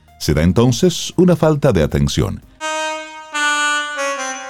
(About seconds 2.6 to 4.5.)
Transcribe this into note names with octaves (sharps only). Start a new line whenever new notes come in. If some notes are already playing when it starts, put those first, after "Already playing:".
Already playing: D#4
D4
C#4
C4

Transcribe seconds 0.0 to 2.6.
Se da entonces una falta de atención